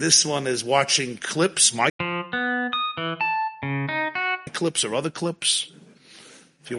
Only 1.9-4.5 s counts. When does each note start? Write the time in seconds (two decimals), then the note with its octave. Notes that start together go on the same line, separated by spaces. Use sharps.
2.00 F3
2.33 B3
2.73 D#6
2.97 E3
3.21 A5
3.63 C#3
3.89 D#4
4.15 F#4